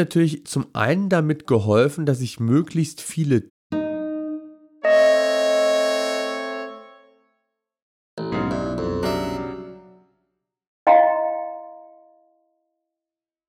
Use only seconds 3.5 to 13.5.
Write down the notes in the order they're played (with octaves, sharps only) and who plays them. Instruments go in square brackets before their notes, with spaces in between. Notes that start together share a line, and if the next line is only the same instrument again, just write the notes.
[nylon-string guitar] D#4
[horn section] A3 C4 C#5 [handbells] D#5
[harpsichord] A1
[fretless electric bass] B1 [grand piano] G#2 C#3
[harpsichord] G2 [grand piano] E4
[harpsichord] F2
[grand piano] C#3 F#3 G3 [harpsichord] D4 E5
[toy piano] E4 D#5 F5 G5 A#5 C6